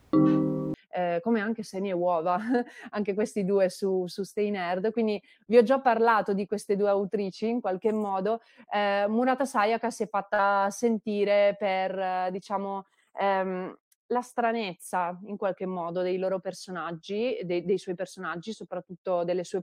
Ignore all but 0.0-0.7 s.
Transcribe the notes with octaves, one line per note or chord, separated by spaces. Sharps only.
D#3 G3 C4 D#4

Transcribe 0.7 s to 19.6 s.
eh, come anche Seni e Uova, anche questi due su, su Stay Nerd, quindi vi ho già parlato di queste due autrici in qualche modo. Eh, Murata Sayaka si è fatta sentire per, diciamo, ehm, la stranezza in qualche modo dei loro personaggi, dei, dei suoi personaggi, soprattutto delle sue